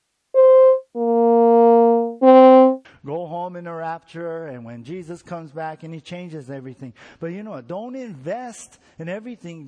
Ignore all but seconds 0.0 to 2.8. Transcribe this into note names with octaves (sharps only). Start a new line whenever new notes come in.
C5
A#3
C4